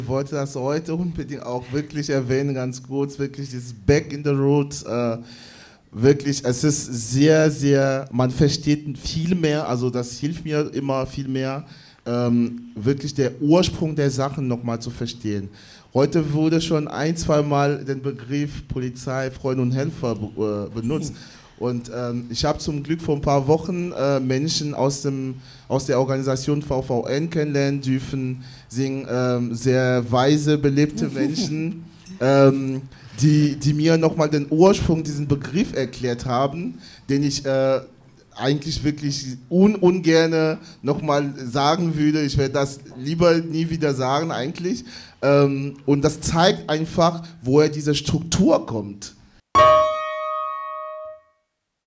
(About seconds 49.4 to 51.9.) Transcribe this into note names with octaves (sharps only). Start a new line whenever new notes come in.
D#5 C#6